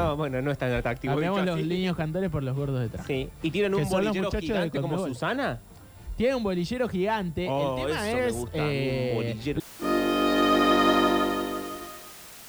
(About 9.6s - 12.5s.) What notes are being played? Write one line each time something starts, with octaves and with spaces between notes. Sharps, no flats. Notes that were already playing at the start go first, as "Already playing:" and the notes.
G1 F4 D#5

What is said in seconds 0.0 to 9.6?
Ah, bueno, no es tan atractivo. Cambiamos dicho los así. niños cantores por los gordos de traje. Sí. ¿Y tienen Que un son los bolillero muchachos de gigante como. Susana? Tiene un bolillero gigante. Oh, el tema eso me es gusta un eh, bolillero.